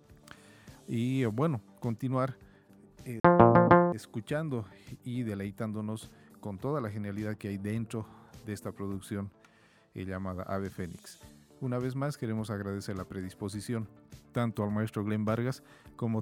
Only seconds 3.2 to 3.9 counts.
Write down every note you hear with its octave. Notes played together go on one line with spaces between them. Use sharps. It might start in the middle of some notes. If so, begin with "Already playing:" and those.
F3
A#2
F3
F3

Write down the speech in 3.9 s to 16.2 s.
escuchando y deleitándonos con toda la genialidad que hay dentro de esta producción eh, llamada Ave Fénix. Una vez más queremos agradecer la predisposición tanto al maestro Glenn Vargas como